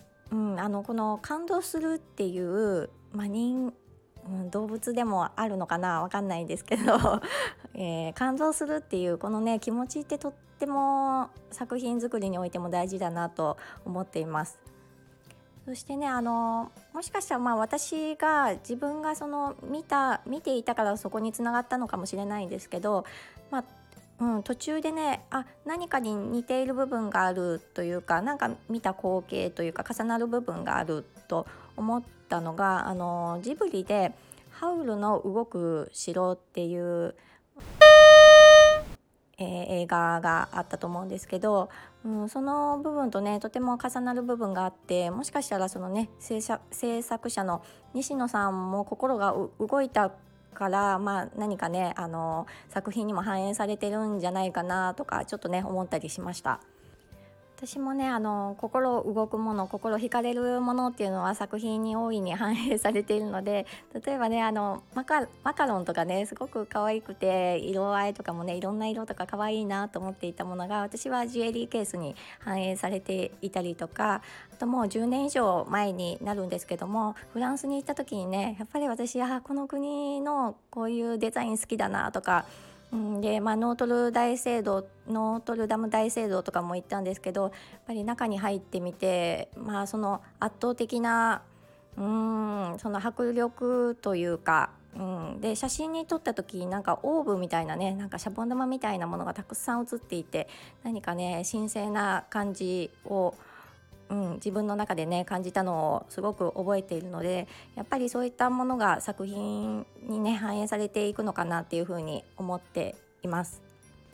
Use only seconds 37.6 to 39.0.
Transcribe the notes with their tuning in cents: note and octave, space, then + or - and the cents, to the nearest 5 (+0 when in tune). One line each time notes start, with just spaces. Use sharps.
D#5 -25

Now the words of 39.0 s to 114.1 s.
えー、映画があったと思うんですけど、うん、その部分とねとても重なる部分があってもしかしたらそのね制作者の西野さんも心が動いたから、まあ、何かねあの作品にも反映されてるんじゃないかなとかちょっとね思ったりしました。私もねあの心動くもの心惹かれるものっていうのは作品に大いに反映されているので例えばねあのマカロンとかねすごく可愛くて色合いとかもねいろんな色とか可愛いなと思っていたものが私はジュエリーケースに反映されていたりとか あともう10年以上前になるんですけどもフランスに行った時にねやっぱり私あこの国のこういうデザイン好きだなとか うん、で、まあ、ノートル大聖堂ノートルダム大聖堂とかも行ったんですけどやっぱり中に入ってみて、まあ、その圧倒的なうんその迫力というか、うん、で写真に撮った時なんかオーブみたいなねなんかシャボン玉みたいなものがたくさん写っていて何かね神聖な感じをうん、自分の中でね感じたのをすごく覚えているのでやっぱりそういったものが作品にね反映されていくのかなっていうふうに思っています。